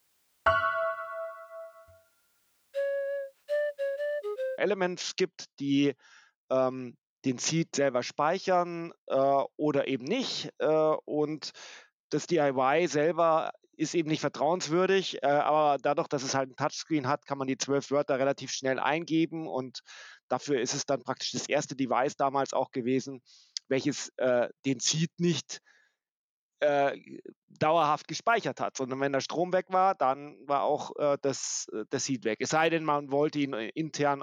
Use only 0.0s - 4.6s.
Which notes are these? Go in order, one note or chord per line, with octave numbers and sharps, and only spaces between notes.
E5 C#6 F6 F#6
C#5
D5
C#5
D5
G#4
C5